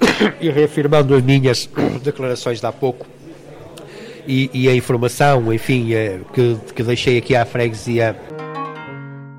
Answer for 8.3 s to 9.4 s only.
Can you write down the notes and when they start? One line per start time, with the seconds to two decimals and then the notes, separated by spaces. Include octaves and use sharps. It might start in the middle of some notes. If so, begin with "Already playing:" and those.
Already playing: D#3
8.39 C4
8.55 C#4
8.65 C4
8.75 A#3
8.86 C#3